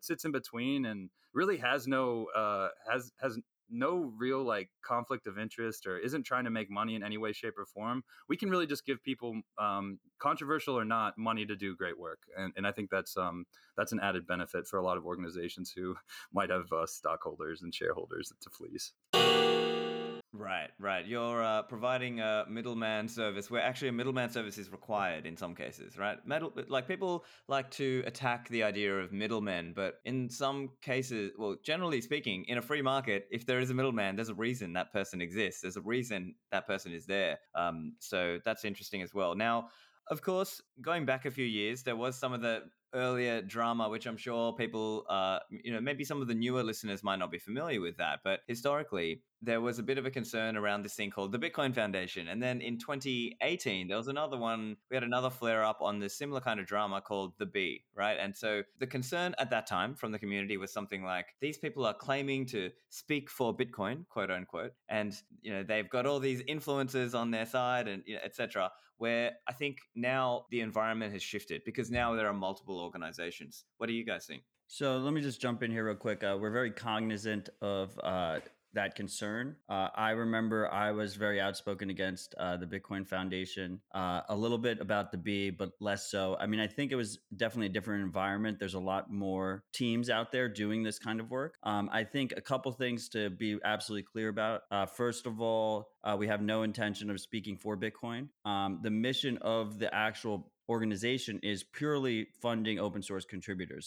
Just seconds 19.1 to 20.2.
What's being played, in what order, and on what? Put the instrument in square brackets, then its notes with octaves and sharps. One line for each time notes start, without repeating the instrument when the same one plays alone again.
[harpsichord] E3 G3 A#3 D4 F#4 G#4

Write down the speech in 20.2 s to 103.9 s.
Right, right. You're uh, providing a middleman service where actually a middleman service is required in some cases, right? Metal, like people like to attack the idea of middlemen, but in some cases, well, generally speaking, in a free market, if there is a middleman, there's a reason that person exists. There's a reason that person is there. Um, so that's interesting as well. Now, of course, going back a few years, there was some of the earlier drama, which I'm sure people, uh, you know, maybe some of the newer listeners might not be familiar with that. But historically, there was a bit of a concern around this thing called the Bitcoin Foundation. And then in 2018, there was another one, we had another flare up on this similar kind of drama called the B, right? And so the concern at that time from the community was something like these people are claiming to speak for Bitcoin, quote unquote, and you know, they've got all these influences on their side and you know, etc. Where I think now the environment has shifted because now there are multiple organizations. What do you guys think? So let me just jump in here real quick. Uh, we're very cognizant of uh, that concern. Uh, I remember I was very outspoken against uh, the Bitcoin Foundation, uh, a little bit about the B, but less so. I mean, I think it was definitely a different environment. There's a lot more teams out there doing this kind of work. Um, I think a couple things to be absolutely clear about. Uh, first of all, uh, we have no intention of speaking for Bitcoin. Um, the mission of the actual organization is purely funding open source contributors.